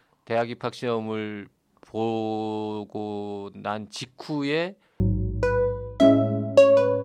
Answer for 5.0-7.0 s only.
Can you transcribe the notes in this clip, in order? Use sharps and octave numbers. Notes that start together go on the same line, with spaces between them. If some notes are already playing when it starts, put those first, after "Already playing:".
Already playing: A1 G#2 F#3
B4
A2 G#3 C#4 E5
C#5
B4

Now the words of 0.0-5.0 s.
대학 입학 시험을 보고 난 직후에